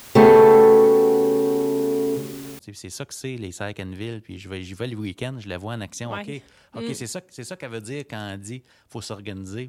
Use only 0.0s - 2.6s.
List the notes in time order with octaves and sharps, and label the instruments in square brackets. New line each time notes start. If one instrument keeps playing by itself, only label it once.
[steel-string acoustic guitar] C#3 A3 B3 F#4 G4 A4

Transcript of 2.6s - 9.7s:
C'est ça que c'est, les Ville, puis je vais, j'y vais le week-end, je la vois en action. Ouais. OK, Mm. c'est ça, c'est ça qu'elle veut dire quand elle dit faut s'organiser.